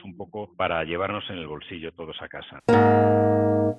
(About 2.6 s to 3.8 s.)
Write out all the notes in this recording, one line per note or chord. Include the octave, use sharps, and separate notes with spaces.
G#2 A#3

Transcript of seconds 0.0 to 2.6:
un poco para llevarnos en el bolsillo todos a casa.